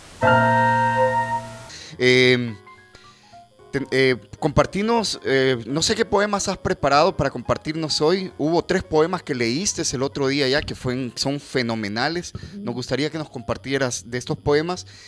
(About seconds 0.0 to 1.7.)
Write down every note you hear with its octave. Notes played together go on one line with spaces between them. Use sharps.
A#2 C5 E5 A5 A#5 F6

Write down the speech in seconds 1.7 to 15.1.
Eh, te- eh, compartirnos, eh, no sé qué poemas has preparado para compartirnos hoy. Hubo tres poemas que leíste el otro día ya que fue- son fenomenales. Nos gustaría que nos compartieras de estos poemas